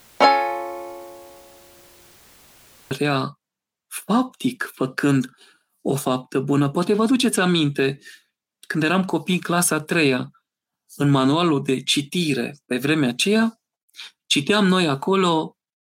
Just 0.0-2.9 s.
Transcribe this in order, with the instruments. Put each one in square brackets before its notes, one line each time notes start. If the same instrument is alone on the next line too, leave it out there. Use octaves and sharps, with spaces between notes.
[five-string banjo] C#4 F4 A4 D5 G#5